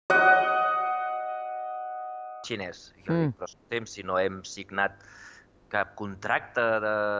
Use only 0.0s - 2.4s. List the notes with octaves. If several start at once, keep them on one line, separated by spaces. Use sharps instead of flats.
D#5 F#5